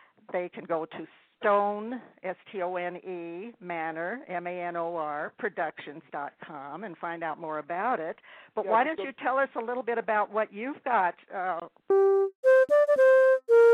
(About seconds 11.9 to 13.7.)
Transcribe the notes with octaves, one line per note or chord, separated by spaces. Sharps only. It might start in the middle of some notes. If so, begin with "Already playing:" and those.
Already playing: G4
C5
D5
D5
C5
A#4